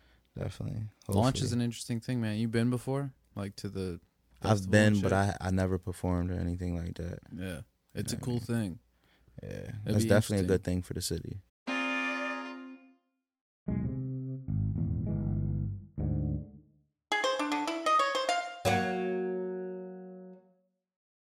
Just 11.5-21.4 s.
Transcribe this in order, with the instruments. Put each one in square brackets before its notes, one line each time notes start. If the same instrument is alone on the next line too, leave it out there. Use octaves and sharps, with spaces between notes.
[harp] C4 [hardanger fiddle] F4 [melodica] G#4 A#5 [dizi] D5
[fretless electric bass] D#1 B1 G#3
C3
G#1
D#1 G#1 E2
G1 E3 G#3
D2 G#2 D3
[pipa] G#4
C5
D4
D3
E4
D#5
C#5
C5
F5
[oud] F#3 A#3 F#4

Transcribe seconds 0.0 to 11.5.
Definitely. Launch is an interesting thing, man. You've been before, like to the. I've been, but? I I never performed or anything like that. Yeah, it's a Yeah, I cool mean, thing. Yeah, that's definitely a good thing for the city.